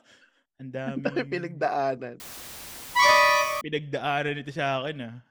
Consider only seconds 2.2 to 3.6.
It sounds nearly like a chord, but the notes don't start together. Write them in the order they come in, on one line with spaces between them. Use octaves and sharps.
B5 C#6 D6 D5 D#5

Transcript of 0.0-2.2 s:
ang dami pinagdaanan.